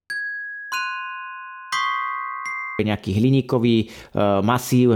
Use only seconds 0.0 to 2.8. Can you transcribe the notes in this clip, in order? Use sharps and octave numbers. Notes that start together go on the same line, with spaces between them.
G#6
C6 F#6 D#7 F7
C6 C#6 D#6 G6 B6 C7
C7